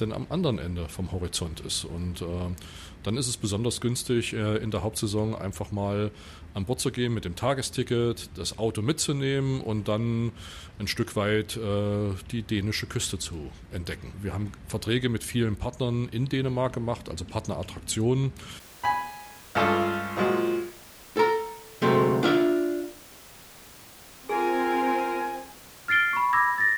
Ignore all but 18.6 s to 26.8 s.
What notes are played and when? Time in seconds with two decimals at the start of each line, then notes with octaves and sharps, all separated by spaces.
18.84 G#5 B5
19.55 C#2 G2 C#3 F4 A4 A5
20.17 A#2 F3 F#3 G#3
21.17 A4 A#5
21.82 D2 C3 F#3 G#3 A3
22.23 D4 F4 E5
24.29 C4 F4 G#4 A#4 G#5
25.88 F6 A6 C7 D7 G7
26.13 B5 C#6
26.33 B5 D6 E6 G#6 A#6
26.58 A6 A#6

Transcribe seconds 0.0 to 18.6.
denn am anderen Ende vom Horizont ist. Und äh, dann ist es besonders günstig, äh, in der Hauptsaison einfach mal an Bord zu gehen mit dem Tagesticket, das Auto mitzunehmen und dann ein Stück weit äh, die dänische Küste zu entdecken. Wir haben Verträge mit vielen Partnern in Dänemark gemacht, also Partnerattraktionen